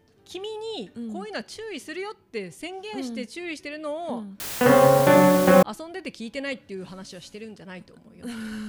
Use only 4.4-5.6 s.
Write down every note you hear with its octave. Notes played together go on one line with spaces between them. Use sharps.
B3
C#3 C4
F#3 D4
F#3 C4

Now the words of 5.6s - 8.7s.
遊んでて聞いてないっていう話はしてるんじゃないと思うよ。